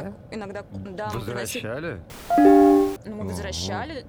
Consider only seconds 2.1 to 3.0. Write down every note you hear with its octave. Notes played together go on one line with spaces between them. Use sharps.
F5
D4
G4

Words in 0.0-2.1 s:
так иногда... Да, возвращали?